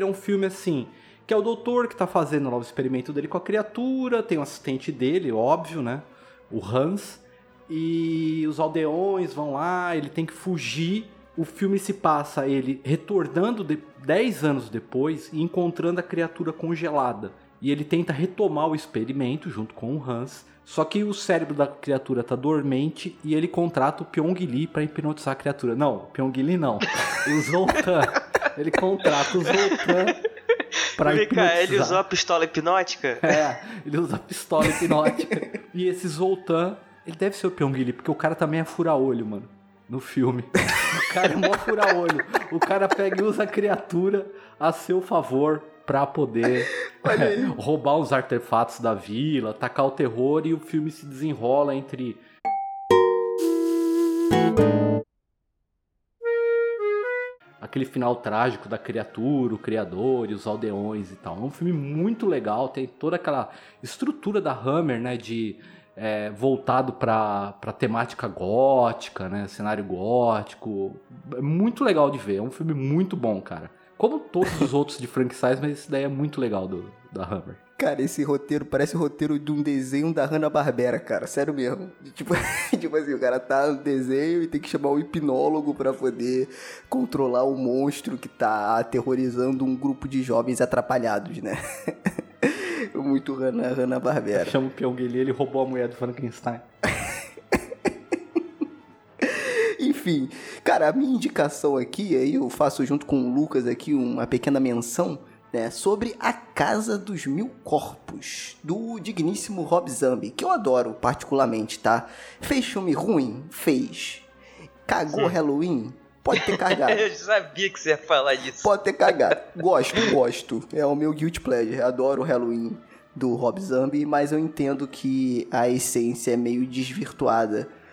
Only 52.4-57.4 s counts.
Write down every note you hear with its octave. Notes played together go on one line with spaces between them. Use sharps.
G5
F#4 A#4
E4
E3 A3 F#4
A2 G#3 D4 D#4 A4
A#4
G#4
B4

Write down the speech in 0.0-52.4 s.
é um filme assim que é o doutor que tá fazendo lá o experimento dele com a criatura, tem o um assistente dele, óbvio, né? O Hans. E os aldeões vão lá, ele tem que fugir. O filme se passa ele retornando 10 anos depois e encontrando a criatura congelada. E ele tenta retomar o experimento junto com o Hans. Só que o cérebro da criatura tá dormente e ele contrata o Pyong Lee para hipnotizar a criatura. Não, Pyong Lee não. O Zoltan. ele contrata o Zoltan pra hipnotizar. ele usou a pistola hipnótica? É, ele usa a pistola hipnótica. e esse Zoltan, ele deve ser o Pyong porque o cara também é fura-olho, mano. No filme. O cara é mó fura-olho. O cara pega e usa a criatura a seu favor pra poder é, roubar os artefatos da vila, tacar o terror e o filme se desenrola entre